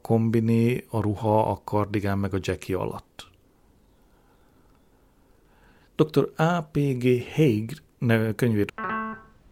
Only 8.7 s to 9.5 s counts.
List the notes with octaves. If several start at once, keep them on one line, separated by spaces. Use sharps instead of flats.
A3
F#3
A3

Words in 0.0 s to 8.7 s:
kombiné, a ruha, a kardigán meg a Jackie alatt. Dr. A.P.G. Haig könyvét